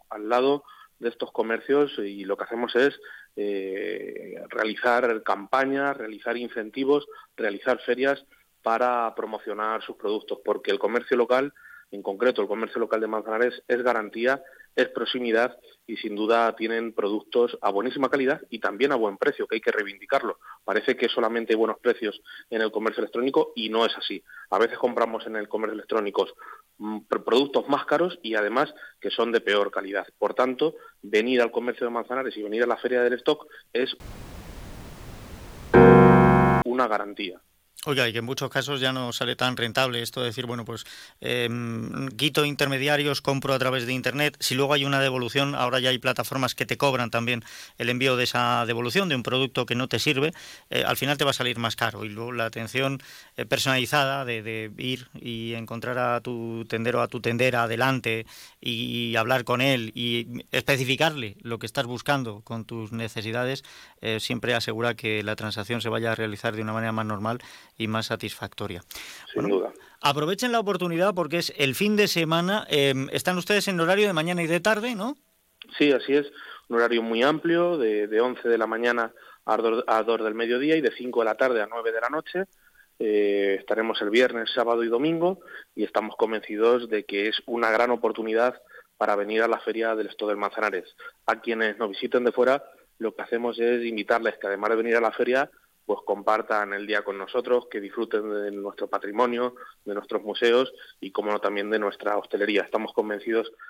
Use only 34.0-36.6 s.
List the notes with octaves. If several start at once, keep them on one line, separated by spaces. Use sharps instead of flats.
C#2 F#3 B3 A#4 G6